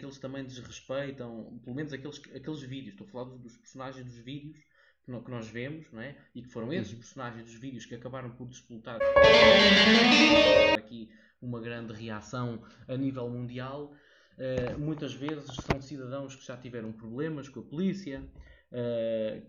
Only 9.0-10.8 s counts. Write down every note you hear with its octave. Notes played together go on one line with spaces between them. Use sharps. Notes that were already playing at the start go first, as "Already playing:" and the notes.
Already playing: C#5
C#5
A3 D5
A#3
A3 C#5
G3
G#3
G3
G#3
A3
A#3
B3
D4
D#4
D4 D5
D#4
C5
C#5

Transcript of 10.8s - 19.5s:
aqui uma grande reação a nível mundial. Uh, muitas vezes são cidadãos que já tiveram problemas com a polícia. Uh,